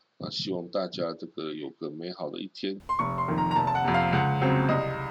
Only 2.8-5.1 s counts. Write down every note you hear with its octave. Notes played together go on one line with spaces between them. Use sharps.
C6
F1 C#6
C6
F2 D#3 A#3
A#5
A#5
F1 A5
A5
F#5
F2 C3
F5
C#2 F#5
C#3 F#3 C4
C2 D#5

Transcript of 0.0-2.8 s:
那希望大家这个有个美好的一天。